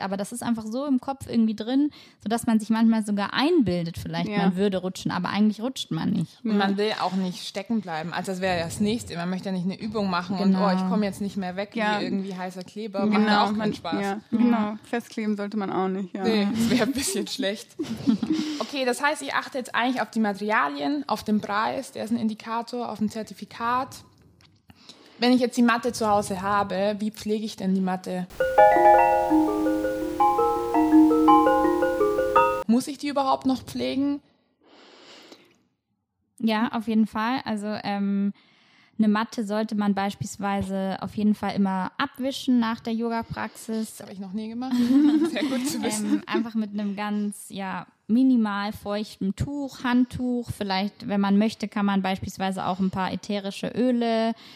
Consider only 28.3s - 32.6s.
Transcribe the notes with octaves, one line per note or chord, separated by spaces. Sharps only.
C5
C5 D#5 G#5
F5
F4
D#5 G#5
C5 F5 A#5
C5
D#4
G#4
C5
C5
F4
F4 G#5 C6
A#4
F4
D#4 F5 A#5
D#4
A#4
F4 G#5 C6
C5
F4
C5
G#4
C5
C5 A#5 D#6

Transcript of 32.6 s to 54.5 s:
Muss ich die überhaupt noch pflegen? Ja, auf jeden Fall. Also ähm, eine Matte sollte man beispielsweise auf jeden Fall immer abwischen nach der Yoga-Praxis. Das habe ich noch nie gemacht. Sehr gut zu wissen. Ähm, einfach mit einem ganz, ja, minimal feuchten Tuch, Handtuch. Vielleicht, wenn man möchte, kann man beispielsweise auch ein paar ätherische Öle,